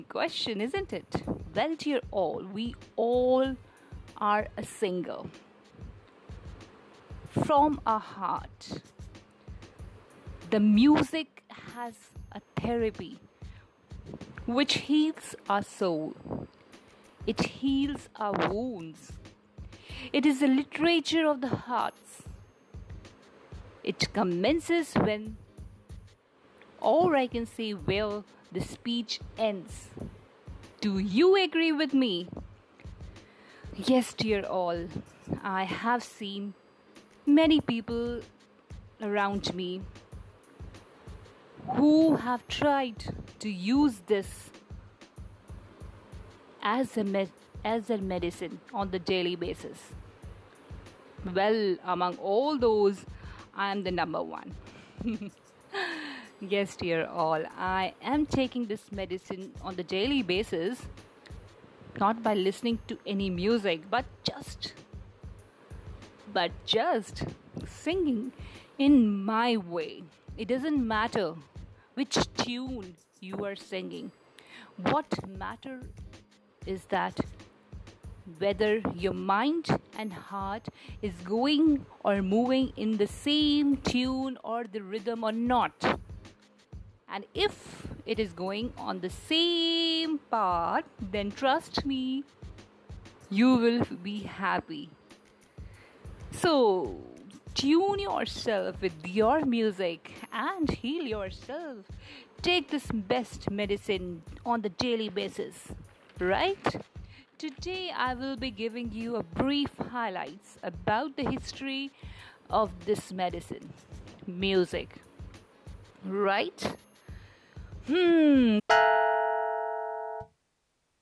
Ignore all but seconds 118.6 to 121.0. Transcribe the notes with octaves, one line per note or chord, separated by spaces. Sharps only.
A4 E5 F5 G#5 A#5 F#6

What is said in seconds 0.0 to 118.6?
question, isn't it? Well, dear all, we all are a singer from our heart. The music has a therapy which heals our soul, it heals our wounds. It is the literature of the hearts it commences when, or I can say, where the speech ends. Do you agree with me? Yes, dear all, I have seen many people around me who have tried to use this as a med- as a medicine on the daily basis. Well, among all those I am the number one. yes, dear all, I am taking this medicine on the daily basis, not by listening to any music, but just, but just singing in my way. It doesn't matter which tune you are singing. What matter is that whether your mind and heart is going or moving in the same tune or the rhythm or not. And if it is going on the same path, then trust me, you will be happy. So, tune yourself with your music and heal yourself. Take this best medicine on the daily basis, right? Today I will be giving you a brief highlights about the history of this medicine, music. Right? Hmm,